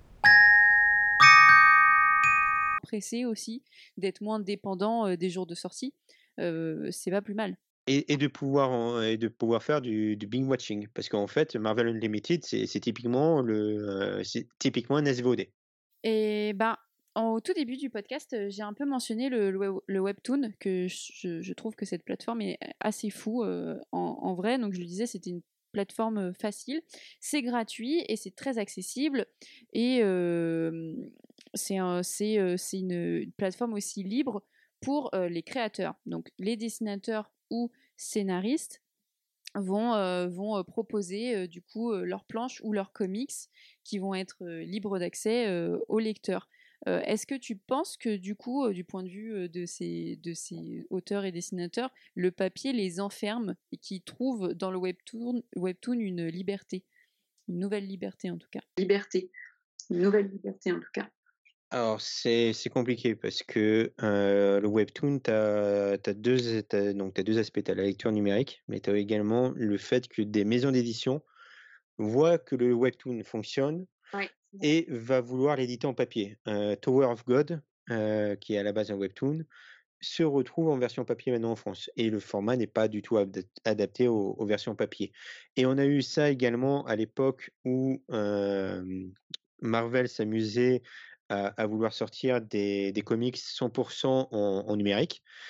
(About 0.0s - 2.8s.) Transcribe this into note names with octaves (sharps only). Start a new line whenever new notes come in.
G#5 G#6 A#6
D6 D#6 G6 A#6 C#7 D#7
G6
D#7